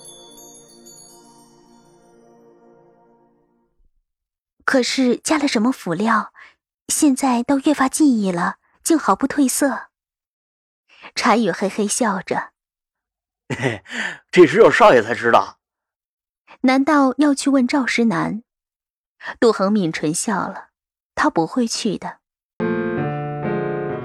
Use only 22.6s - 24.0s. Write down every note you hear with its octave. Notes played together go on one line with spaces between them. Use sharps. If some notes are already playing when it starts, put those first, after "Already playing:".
Already playing: A#2 F3 A3
D3
F3 G#3
B2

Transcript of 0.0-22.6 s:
可是加了什么辅料，现在都越发记忆了，竟毫不褪色。柴宇嘿嘿笑着：“嘿嘿，这只有少爷才知道。难道要去问赵石南？”杜恒抿唇笑了，他不会去的。